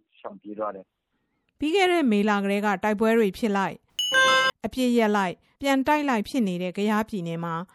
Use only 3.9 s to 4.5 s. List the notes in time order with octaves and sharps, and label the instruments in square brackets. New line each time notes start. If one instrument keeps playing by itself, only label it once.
[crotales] F#7
[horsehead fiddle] C5 [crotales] G6
[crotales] E6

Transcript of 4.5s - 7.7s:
အပြစ်ရက်လိုက်ပြန်တိုက်လိုက်ဖြစ်နေတဲ့ကြားပြည်နယ်မှာ